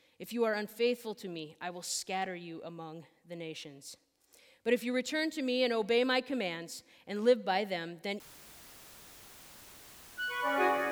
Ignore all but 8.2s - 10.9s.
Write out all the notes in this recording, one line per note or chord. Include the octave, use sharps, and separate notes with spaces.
F#6
B4 C#6
C#4 D5
E3 F#4 G#4 F#5 G#5
D5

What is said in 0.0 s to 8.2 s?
If you are unfaithful to me, I will scatter you among the nations. But if you return to me and obey my commands and live by them, then